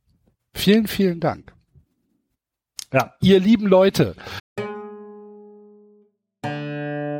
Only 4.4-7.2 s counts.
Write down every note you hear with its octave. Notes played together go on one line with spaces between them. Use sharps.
G#3
D3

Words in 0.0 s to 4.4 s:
Vielen, vielen Dank. Ja, Ihr lieben Leute,